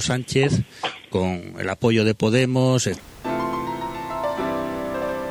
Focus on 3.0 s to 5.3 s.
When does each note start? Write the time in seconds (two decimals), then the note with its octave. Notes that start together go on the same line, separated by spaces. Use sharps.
3.24 C3 E3 A3 C4 F4 A5
3.40 C6
3.53 C6
3.67 A#5
3.81 A#5
3.95 A5
4.10 E5
4.23 D5
4.37 G2 E3 G3 C4 E4
4.94 C5
5.02 D5
5.09 C5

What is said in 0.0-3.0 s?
Sánchez con el apoyo de Podemos,